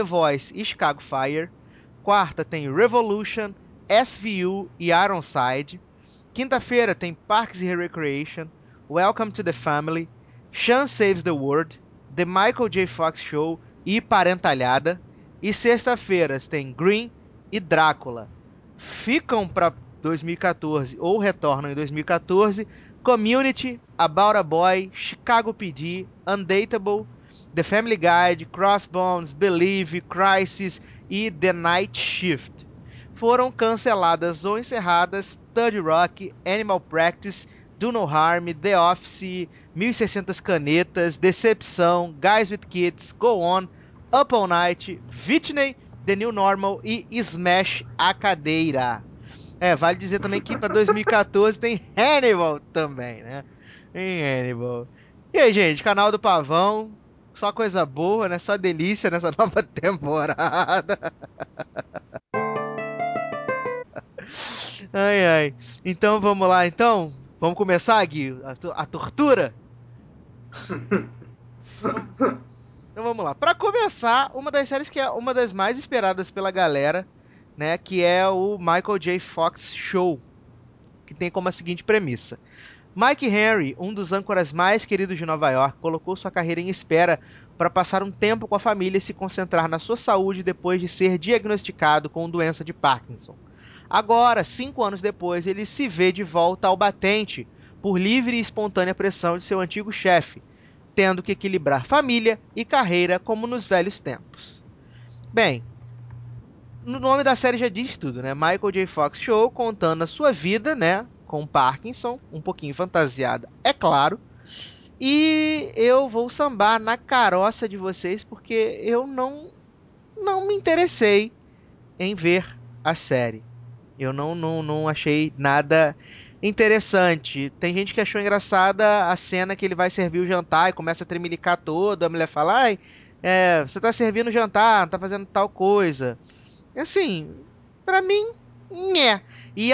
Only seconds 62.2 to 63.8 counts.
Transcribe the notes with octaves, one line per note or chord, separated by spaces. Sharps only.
D3 A3 C4 C5
D5
E5
F5
E5
D5
C5
B4